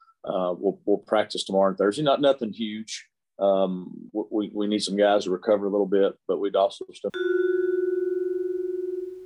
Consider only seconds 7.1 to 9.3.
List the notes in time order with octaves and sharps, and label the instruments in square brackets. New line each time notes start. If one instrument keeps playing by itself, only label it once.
[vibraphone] F4 F#4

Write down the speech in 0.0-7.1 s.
Uh, we'll we'll practice tomorrow and Thursday. Not nothing huge. Um, we, we need some guys to recover a little bit, but we'd also still